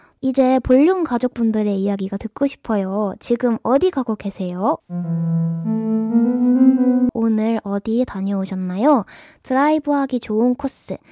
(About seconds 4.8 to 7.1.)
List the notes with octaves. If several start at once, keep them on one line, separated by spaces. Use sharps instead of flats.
F3
E3
A3
A#3
B3
B3
C4
B3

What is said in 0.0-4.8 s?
이제 볼륨 가족분들의 이야기가 듣고 싶어요. 지금 어디 가고 계세요?